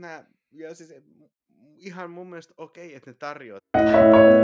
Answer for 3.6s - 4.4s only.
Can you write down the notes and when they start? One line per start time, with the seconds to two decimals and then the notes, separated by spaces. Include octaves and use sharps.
3.74 A2 D#5 F#5
3.94 C#5 E5
4.00 A2
4.13 C#5
4.26 B3